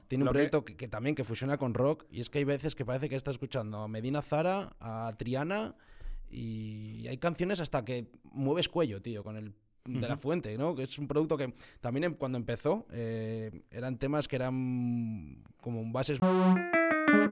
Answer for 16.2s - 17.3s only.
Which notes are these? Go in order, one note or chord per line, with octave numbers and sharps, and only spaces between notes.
F#3
F4
E4
D#4
D4
G#3